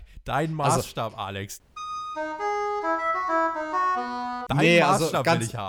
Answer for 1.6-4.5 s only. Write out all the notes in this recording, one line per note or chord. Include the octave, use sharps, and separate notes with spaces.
D#6
D#4
G#4
E4
E5
F#4
E4
D#4
F#4
B3